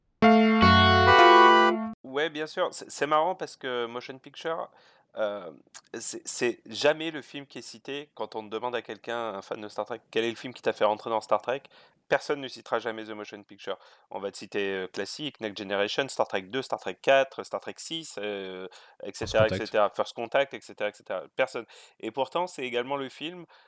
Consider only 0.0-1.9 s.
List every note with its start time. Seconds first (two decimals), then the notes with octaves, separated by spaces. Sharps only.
0.22 A3 F5
0.62 F#2 F#4
1.07 G4 B4 B5
1.19 F4